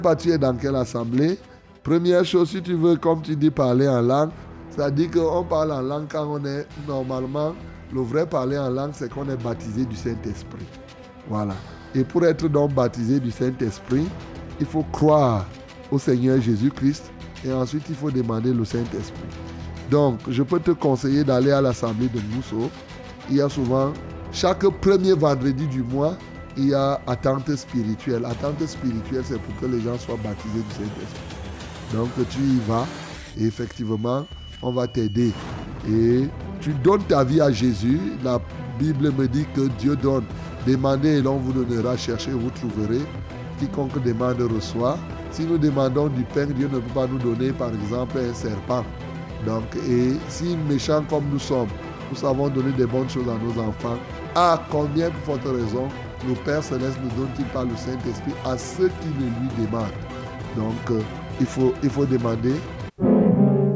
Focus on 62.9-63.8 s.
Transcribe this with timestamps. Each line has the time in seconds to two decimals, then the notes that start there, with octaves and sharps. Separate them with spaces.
63.02 F3 F#3 G#3 A3 B3 C4
63.35 C#3 G3 G#3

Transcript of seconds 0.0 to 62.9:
pas, tu es dans quelle assemblée. Première chose, si tu veux, comme tu dis, parler en langue, c'est-à-dire qu'on parle en langue quand on est normalement, le vrai parler en langue, c'est qu'on est baptisé du Saint-Esprit. Voilà. Et pour être donc baptisé du Saint-Esprit, il faut croire au Seigneur Jésus-Christ et ensuite il faut demander le Saint-Esprit. Donc, je peux te conseiller d'aller à l'assemblée de Mousso. Il y a souvent, chaque premier vendredi du mois, il y a attente spirituelle. Attente spirituelle, c'est pour que les gens soient baptisés du Saint-Esprit. Donc tu y vas et effectivement, on va t'aider. Et tu donnes ta vie à Jésus. La Bible me dit que Dieu donne. Demandez et l'on vous donnera. Cherchez et vous trouverez. Quiconque demande reçoit. Si nous demandons du pain, Dieu ne peut pas nous donner, par exemple, un serpent. Donc, et si méchants comme nous sommes, nous savons donner des bonnes choses à nos enfants, à combien pour forte raison le Père Céleste ne donne-t-il pas le Saint-Esprit à ceux qui le lui demandent? Donc, euh, il, faut, il faut demander.